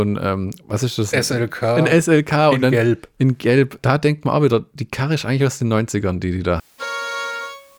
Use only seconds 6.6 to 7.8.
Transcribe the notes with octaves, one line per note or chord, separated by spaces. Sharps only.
A#4 C#5 C#6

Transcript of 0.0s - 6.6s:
ein, ähm, was ist das? SLK. Ein SLK und in dann Gelb. in Gelb. Da denkt man auch wieder, die Karre ist eigentlich aus den 90ern, die die da